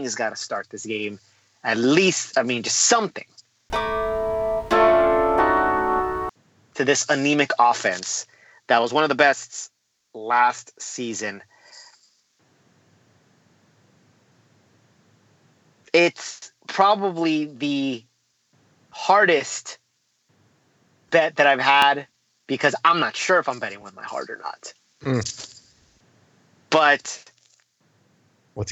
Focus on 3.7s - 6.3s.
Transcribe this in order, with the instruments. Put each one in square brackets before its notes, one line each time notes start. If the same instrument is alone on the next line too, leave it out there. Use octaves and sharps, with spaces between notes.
[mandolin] A3 E4 D6 [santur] A#5
[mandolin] A3 C#4 D4 [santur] F4 A4
[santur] D#4 F#4 A5